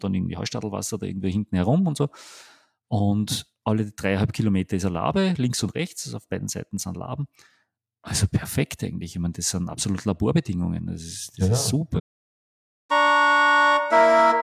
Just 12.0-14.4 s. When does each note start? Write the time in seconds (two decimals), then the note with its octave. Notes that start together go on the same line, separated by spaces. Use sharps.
12.91 D4 A#5 C#6
13.91 A#3 E4 A#4 E5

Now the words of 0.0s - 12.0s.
dann irgendwie Heustadelwasser da irgendwie hinten herum und so. Und alle dreieinhalb Kilometer ist eine Labe, links und rechts, also auf beiden Seiten sind Laben. Also perfekt eigentlich. Ich meine, das sind absolut Laborbedingungen. Das ist, das ja, ist super.